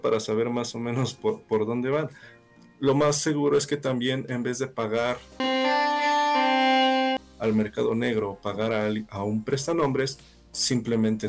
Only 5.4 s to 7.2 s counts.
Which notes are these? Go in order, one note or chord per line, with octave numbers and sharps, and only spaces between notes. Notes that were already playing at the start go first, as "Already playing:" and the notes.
Already playing: C4
D4
D4
C4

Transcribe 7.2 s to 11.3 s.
al mercado negro o pagar a, a un prestanombres, simplemente